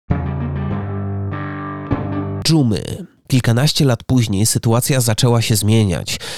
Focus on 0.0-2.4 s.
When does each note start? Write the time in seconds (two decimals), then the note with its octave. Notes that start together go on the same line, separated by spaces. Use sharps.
0.10 E2 C#3 F3
0.26 G3
0.40 A#3
0.55 G3
0.71 G2 D3
1.32 G2 D3
1.91 G2 D3 C#4
2.12 D4